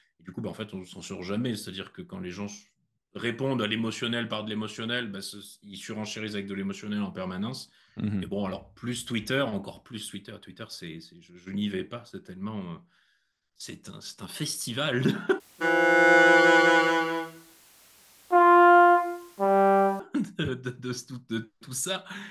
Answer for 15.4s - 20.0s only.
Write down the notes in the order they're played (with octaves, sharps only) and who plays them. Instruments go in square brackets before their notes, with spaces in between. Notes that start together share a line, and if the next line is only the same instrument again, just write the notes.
[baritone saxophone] E3 [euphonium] F3
[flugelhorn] F4
G3